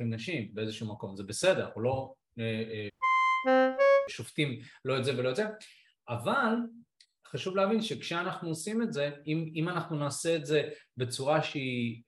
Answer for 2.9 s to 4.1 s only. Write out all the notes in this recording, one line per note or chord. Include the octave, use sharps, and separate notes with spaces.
C6
C4
C#5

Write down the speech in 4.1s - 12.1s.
שופטים לא את זה ולא את זה, אבל חשוב להבין שכשאנחנו עושים את זה, אם, אם אנחנו נעשה את זה בצורה שהיא